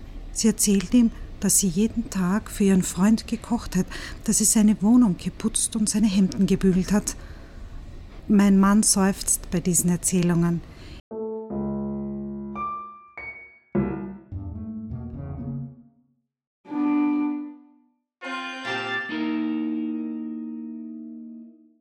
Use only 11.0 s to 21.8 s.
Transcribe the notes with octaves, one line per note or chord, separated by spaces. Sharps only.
A3
C#2
D6
C#7
C2
E2 G2
G#2 A3
E2 B2 A#3
G1 E2 C#3
C#3 A#3 B3
B3 D4
C4 F4 G6
A#2 G4 F5 A5 A6
A#3 D#4 E4 A#4